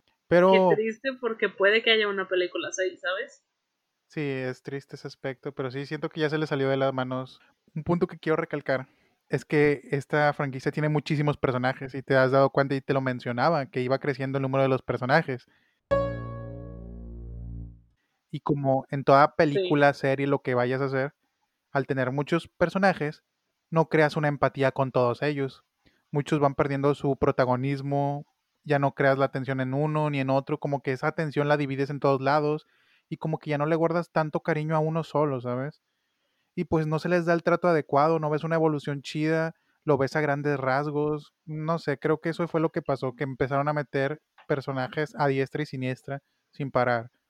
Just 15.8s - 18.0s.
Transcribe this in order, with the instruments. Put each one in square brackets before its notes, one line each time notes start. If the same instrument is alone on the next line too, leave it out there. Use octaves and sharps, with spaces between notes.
[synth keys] A#1 [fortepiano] C#5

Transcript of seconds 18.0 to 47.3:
Y como en toda película, serie, lo que vayas a hacer, al tener muchos personajes, no creas una empatía con todos ellos. Muchos van perdiendo su protagonismo, ya no creas la atención en uno ni en otro, como que esa atención la divides en todos lados y como que ya no le guardas tanto cariño a uno solo, ¿sabes? Y pues no se les da el trato adecuado, no ves una evolución chida, lo ves a grandes rasgos, no sé, creo que eso fue lo que pasó, que empezaron a meter personajes a diestra y siniestra sin parar,